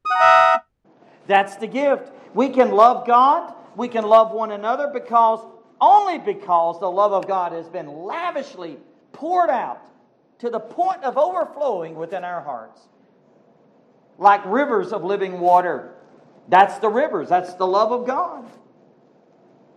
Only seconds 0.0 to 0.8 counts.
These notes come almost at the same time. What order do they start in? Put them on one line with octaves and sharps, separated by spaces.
D#6 F#5 A#5 E5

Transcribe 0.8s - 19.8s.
That's the gift. We can love God, we can love one another because only because the love of God has been lavishly poured out to the point of overflowing within our hearts. Like rivers of living water. That's the rivers, that's the love of God.